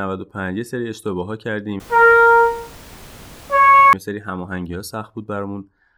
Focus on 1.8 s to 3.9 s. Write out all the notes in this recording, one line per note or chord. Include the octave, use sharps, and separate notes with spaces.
A#4
C#5